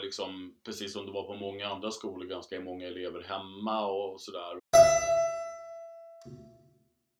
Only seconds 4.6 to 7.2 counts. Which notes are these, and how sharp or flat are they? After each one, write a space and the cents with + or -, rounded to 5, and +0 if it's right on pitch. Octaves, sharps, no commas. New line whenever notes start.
E5 +20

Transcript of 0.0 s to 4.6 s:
liksom, precis som det var på många andra skolor, ganska många elever hemma och sådär.